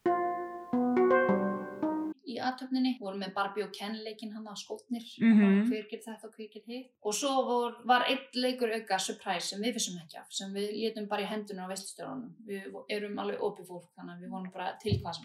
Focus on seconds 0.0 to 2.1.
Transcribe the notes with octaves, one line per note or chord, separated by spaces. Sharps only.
F4
B3
F#4
C5
G3
D#4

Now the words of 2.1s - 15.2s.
í aðtöfninni. Við vorum með Barbie og Ken leikin hann að skótnir. Mhm. Hver ger þetta og hver ger hitt. Og svo vor, var einn leikur auka surprise sem við vissum ekki af. Sem við létum bara í hendunum á veistustjórunum. Við erum alveg opið fólk þannig að við vorum bara til hvað sem